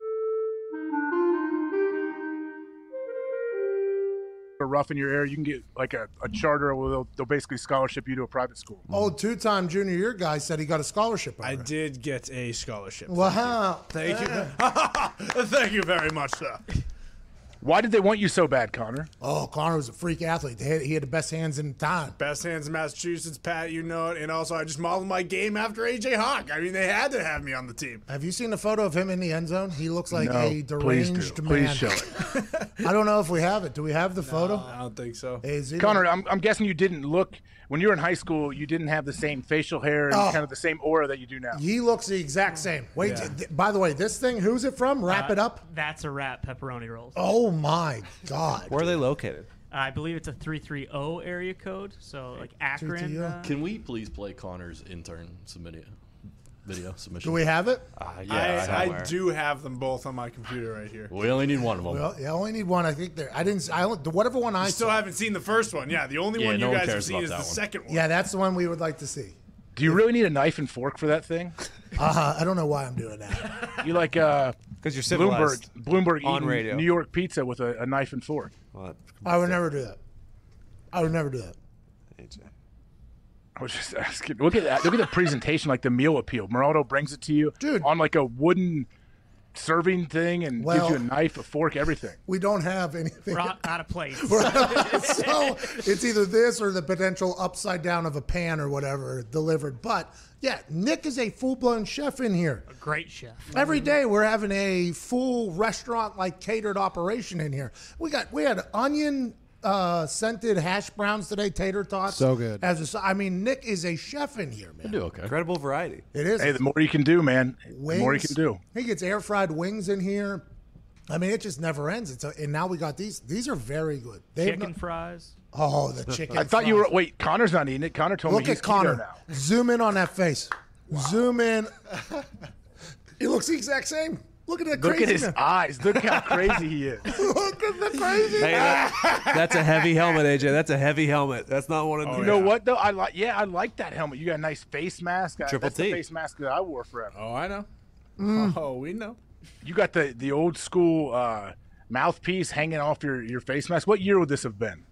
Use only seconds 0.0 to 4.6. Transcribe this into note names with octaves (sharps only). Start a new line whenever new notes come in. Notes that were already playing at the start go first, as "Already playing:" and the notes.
Already playing: A4
D#4
D4
F4
D#4
D#4
G4
D#4
D#4
C5
A#4
C5
A#4
G4